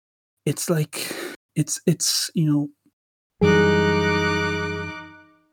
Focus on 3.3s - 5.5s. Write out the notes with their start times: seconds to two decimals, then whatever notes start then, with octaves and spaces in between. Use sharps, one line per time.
3.41 F#2 E3 G3 D#4 G#4 D6 F#6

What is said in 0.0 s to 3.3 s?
it's like it's it's you know,